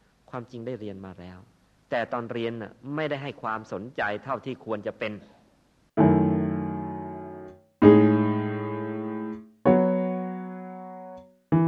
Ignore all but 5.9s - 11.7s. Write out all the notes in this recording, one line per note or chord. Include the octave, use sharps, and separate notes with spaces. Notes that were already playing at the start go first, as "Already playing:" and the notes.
F#2 D#3 A3 E4
A2 G#3 D#4 G#4
F#3 B3 F#4 C#5
E3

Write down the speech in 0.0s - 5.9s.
ความจริงได้เรียนมาแล้วแต่ตอนเรียนไม่ได้ให้ความสนใจเท่าที่ควรจะเป็น